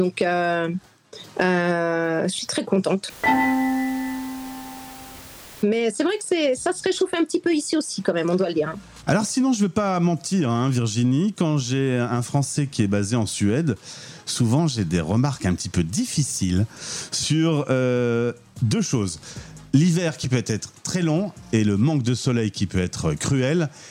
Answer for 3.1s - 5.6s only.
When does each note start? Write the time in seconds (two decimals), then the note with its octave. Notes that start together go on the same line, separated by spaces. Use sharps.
3.24 C4 A5 B6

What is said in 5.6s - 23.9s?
Mais c'est vrai que ça se réchauffe un petit peu ici aussi quand même, on doit le dire. Hein. Alors sinon je ne vais pas mentir hein, Virginie, quand j'ai un Français qui est basé en Suède, souvent j'ai des remarques un petit peu difficiles sur deux choses l'hiver qui peut être très long et le manque de soleil qui peut être cruel,